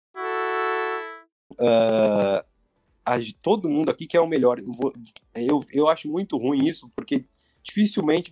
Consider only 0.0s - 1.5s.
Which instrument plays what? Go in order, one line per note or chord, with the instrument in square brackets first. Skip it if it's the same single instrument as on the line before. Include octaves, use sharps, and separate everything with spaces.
[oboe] E4 [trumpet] F#4 [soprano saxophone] A4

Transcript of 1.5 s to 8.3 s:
uh, a, todo mundo aqui quer o melhor. Eu, vou, eu, eu acho muito ruim isso, porque dificilmente